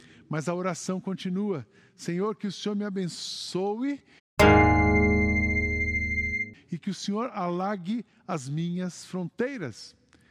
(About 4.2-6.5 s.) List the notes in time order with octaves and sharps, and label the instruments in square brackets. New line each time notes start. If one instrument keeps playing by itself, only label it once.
[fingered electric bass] D#1 [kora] G#2 A#3 D4 [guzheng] G#3 [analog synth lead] C7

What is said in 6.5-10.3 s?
e que o Senhor alague as minhas fronteiras.